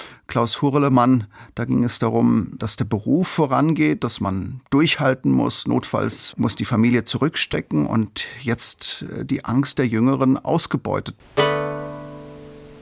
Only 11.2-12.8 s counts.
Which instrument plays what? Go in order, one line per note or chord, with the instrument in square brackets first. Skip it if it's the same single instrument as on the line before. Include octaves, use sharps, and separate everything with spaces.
[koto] D3 A3 B3 B4